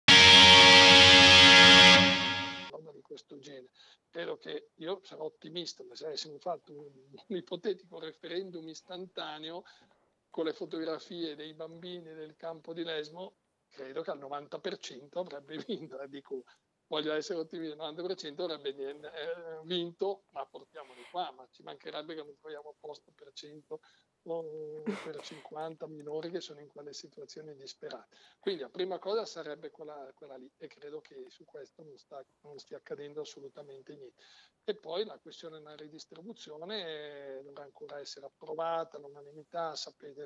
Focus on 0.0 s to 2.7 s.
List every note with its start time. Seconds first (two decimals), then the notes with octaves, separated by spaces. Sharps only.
0.09 C#4 A#4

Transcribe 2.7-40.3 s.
roba di questo genere. Spero che io sarò ottimista, ma se avessimo fatto un, un ipotetico referendum istantaneo con le fotografie dei bambini del campo di Lesmo, credo che al 90% avrebbe vinto. Eh, dico, voglio essere ottimista, il 90% avrebbe eh, vinto, ma portiamoli qua, ma ci mancherebbe che non troviamo posto per 100 o per 50 minori che sono in quelle situazioni disperate. Quindi la prima cosa sarebbe quella, quella lì e credo che su questo non, sta, non, stia accadendo assolutamente niente. E poi la questione della ridistribuzione dovrà ancora essere approvata all'unanimità, sapete